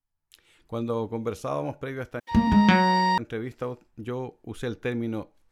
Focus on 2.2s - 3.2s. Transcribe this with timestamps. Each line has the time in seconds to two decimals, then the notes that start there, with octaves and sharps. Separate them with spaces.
2.34 A#3 A#5
2.52 G#3
2.68 F#3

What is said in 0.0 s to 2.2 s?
Cuando conversábamos previo a esta